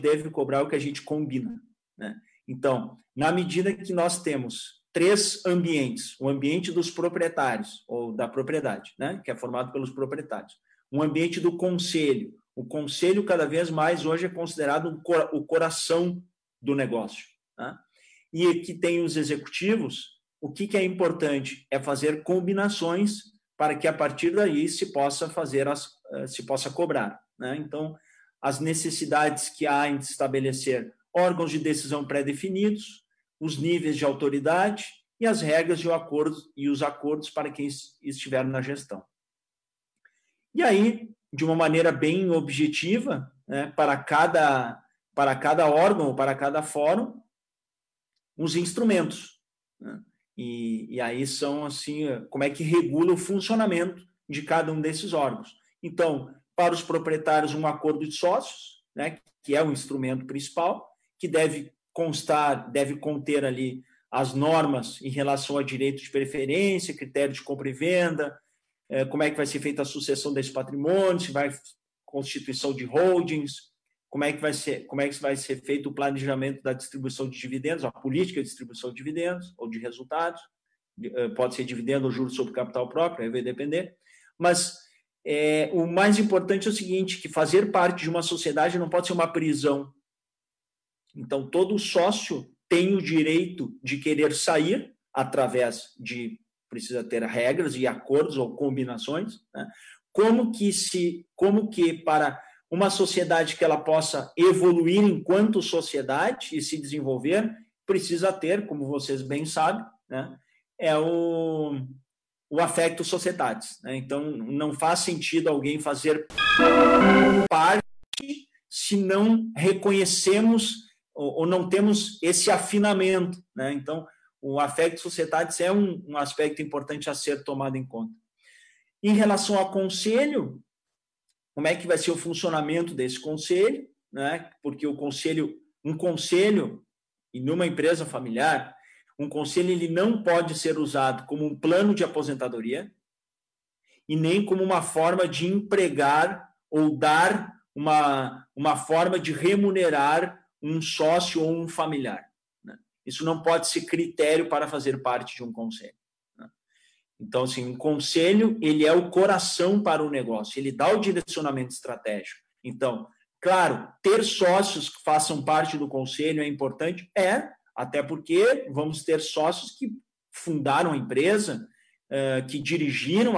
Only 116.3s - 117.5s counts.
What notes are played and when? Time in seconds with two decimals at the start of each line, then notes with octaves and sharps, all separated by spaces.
116.38 D#6 G#6
116.59 B3 D4 E4 E5
117.01 G3 C4 C5 F#5
117.26 G3